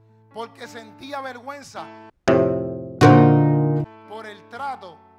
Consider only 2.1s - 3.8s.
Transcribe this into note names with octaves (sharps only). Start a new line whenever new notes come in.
F2 A2 C3
A#2 D3 D#4 F#4 A#4 C5 F#5